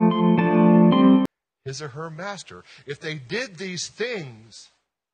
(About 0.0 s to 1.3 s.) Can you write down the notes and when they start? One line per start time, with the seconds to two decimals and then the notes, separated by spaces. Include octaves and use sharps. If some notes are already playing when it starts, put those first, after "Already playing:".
Already playing: F3 A3
0.11 C6
0.38 F3 A3 D4 A5
0.92 G3 C4 C6